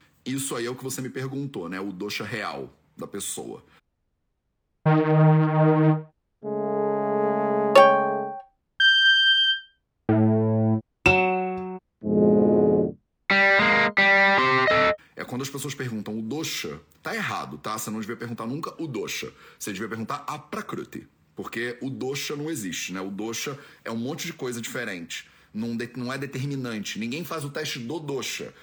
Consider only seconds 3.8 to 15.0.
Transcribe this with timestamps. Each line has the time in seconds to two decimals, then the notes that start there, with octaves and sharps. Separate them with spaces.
4.86 D#3
6.45 C#3 G#3 A3
7.75 C#5 G5
8.80 G6
10.09 A2
11.06 F#3 E7
12.05 F2 G#2 B2 D3 F3 G#3
13.31 G3
13.59 G#3 A#3
13.98 G3
14.38 G4 C6
14.67 A4 D#5